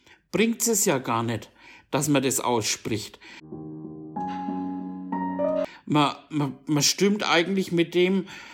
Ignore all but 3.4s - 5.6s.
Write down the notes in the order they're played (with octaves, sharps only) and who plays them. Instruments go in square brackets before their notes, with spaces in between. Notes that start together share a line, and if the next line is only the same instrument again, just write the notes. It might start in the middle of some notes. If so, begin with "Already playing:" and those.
Already playing: [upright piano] D#2
D#2
D#2
[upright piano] F#2 [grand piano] G#5
[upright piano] F#2
F#2
[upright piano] F#2 [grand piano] A#5
[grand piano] D5
D#5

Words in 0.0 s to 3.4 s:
bringt es ja gar nicht, dass man das ausspricht.